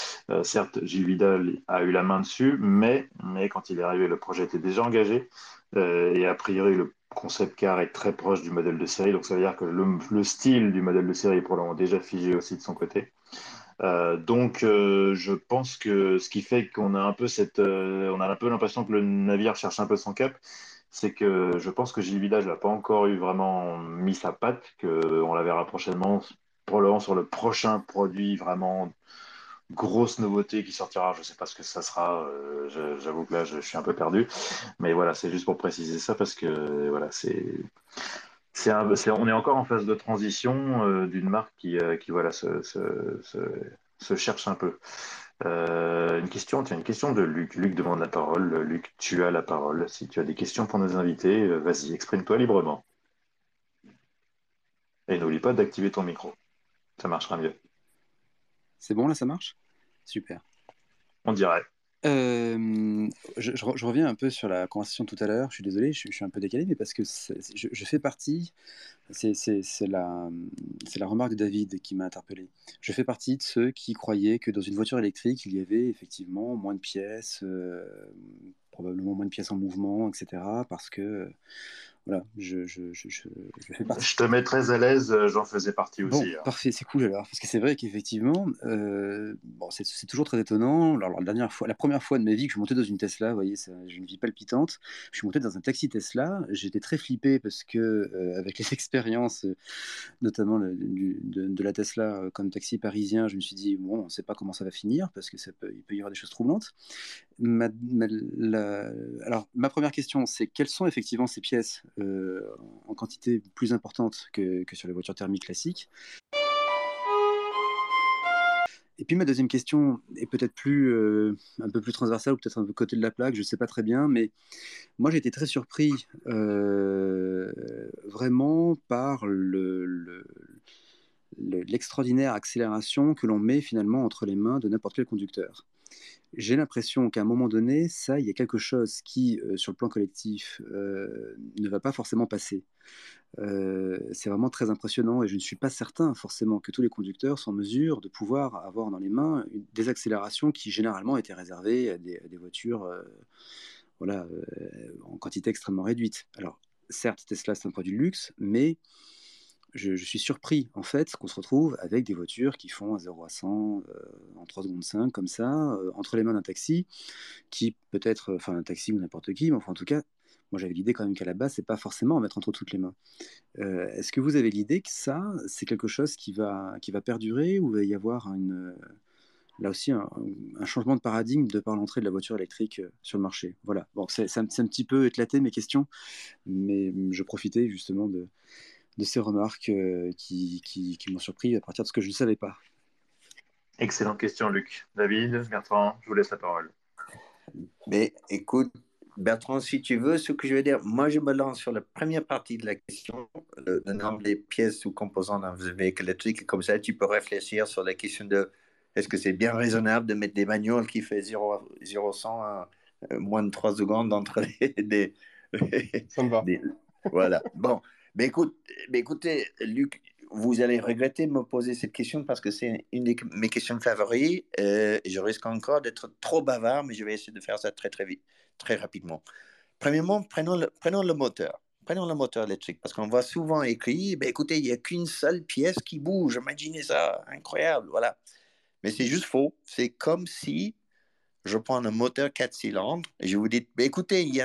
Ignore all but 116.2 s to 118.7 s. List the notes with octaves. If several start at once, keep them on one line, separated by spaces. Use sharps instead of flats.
D5
B5
G#4
C6
C6
F5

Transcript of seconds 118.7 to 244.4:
Et puis ma deuxième question est peut-être plus euh, un peu plus transversale ou peut-être un peu côté de la plaque, je ne sais pas très bien, mais moi j'ai été très surpris euh, vraiment par le, le- le- l'extraordinaire accélération que l'on met finalement entre les mains de n'importe quel conducteur. J'ai l'impression qu'à un moment donné, ça, il y a quelque chose qui, euh, sur le plan collectif, euh, ne va pas forcément passer. Euh, c'est vraiment très impressionnant et je ne suis pas certain forcément que tous les conducteurs sont en mesure de pouvoir avoir dans les mains des accélérations qui généralement étaient réservées à des, à des voitures voilà, en quantité extrêmement réduite. Alors, certes, Tesla, c'est un produit de luxe, mais je, suis surpris en fait qu'on se retrouve avec des voitures qui font à 0 à 100 euh, en 3 secondes 5 comme ça, euh, entre les mains d'un taxi, qui peut-être, euh, enfin un taxi ou n'importe qui, mais enfin en tout cas, moi j'avais l'idée quand même qu'à la base, c'est pas forcément à mettre entre toutes les mains. Euh, Est-ce que vous avez l'idée que ça, c'est quelque chose qui va, qui va perdurer ou va y avoir une, là aussi un, changement de paradigme de par l'entrée de la voiture électrique sur le marché? Voilà, bon, c'est un, un petit peu éclaté mes questions, mais je profitais justement de, de ces remarques euh, qui, qui, qui m'ont surpris à partir de ce que je ne savais pas. Excellente question, Luc. David, Bertrand, je vous laisse la parole. Mais écoute, Bertrand, si tu veux, ce que je veux dire, moi je me lance sur la première partie de la question, le, le nombre des pièces ou composants d'un véhicule électrique, comme ça tu peux réfléchir sur la question de est-ce que c'est bien raisonnable de mettre des magnoles qui fait 0, 0 100 à moins de 3 secondes entre les, des, Ça me va. des- Voilà. Bon, mais, écoute, mais écoutez, Luc, vous allez regretter de me poser cette question parce que c'est une de mes questions favorites. Euh, je risque encore d'être trop bavard, mais je vais essayer de faire ça très très vite, très rapidement. Premièrement, prenons le, prenons le moteur. Prenons le moteur électrique parce qu'on voit souvent écrit, ben, écoutez, il n'y a qu'une seule pièce qui bouge. Imaginez ça, incroyable, voilà. Mais c'est juste faux. C'est comme si je prends un moteur 4 cylindres et je vous dis, ben, écoutez, il y a